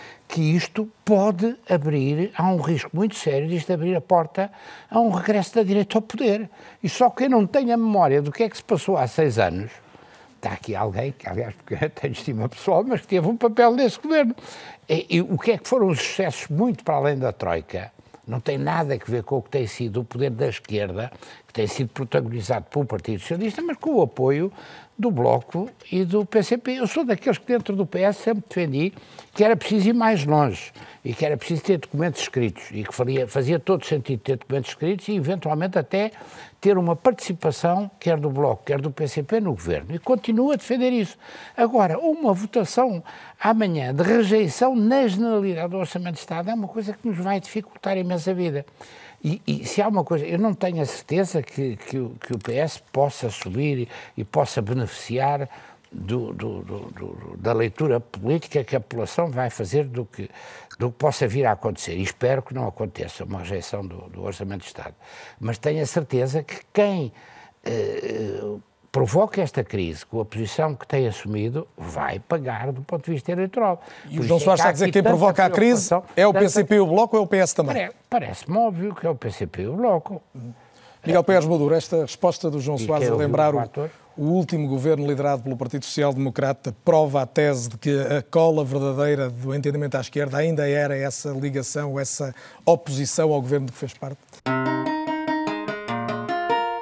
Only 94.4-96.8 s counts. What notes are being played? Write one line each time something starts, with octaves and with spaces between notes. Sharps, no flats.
C3
D#4
D#4
D#4
D#4
G#3
G#3
A#2
G#3
F4
A#4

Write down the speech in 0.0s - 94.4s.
que isto pode abrir, há um risco muito sério disto abrir a porta a um regresso da direita ao poder. E só quem não tem a memória do que é que se passou há seis anos, está aqui alguém, que aliás porque tenho estima pessoal, mas que teve um papel nesse governo. E, e o que é que foram os sucessos muito para além da Troika? Não tem nada a ver com o que tem sido o poder da esquerda, que tem sido protagonizado pelo Partido Socialista, mas com o apoio do Bloco e do PCP. Eu sou daqueles que dentro do PS sempre defendi que era preciso ir mais longe e que era preciso ter documentos escritos e que faria, fazia todo sentido ter documentos escritos e eventualmente até ter uma participação, quer do Bloco, quer do PCP, no governo. E continuo a defender isso. Agora, uma votação amanhã de rejeição na generalidade do Orçamento de Estado é uma coisa que nos vai dificultar imenso a vida. E, e, se há uma coisa, eu não tenho a certeza que, que, o, que o PS possa subir e, e possa beneficiar do, do, do, da leitura política que a população vai fazer do que, do que possa vir a acontecer. E espero que não aconteça uma rejeição do, Orçamento de Estado. Mas tenho a certeza que quem eh, provoca esta crise com a posição que tem assumido, vai pagar do ponto de vista eleitoral. E o João é Soares está a dizer que quem provoca a crise é o PCP e o Bloco ou é o PS também? Parece-me óbvio que é o PCP e o Bloco. Miguel Pérez Maduro, esta resposta do João Soares a lembrar o, o último governo liderado pelo Partido Social Democrata prova a tese de que a cola verdadeira do entendimento à esquerda ainda era essa ligação, essa oposição ao governo de que fez parte?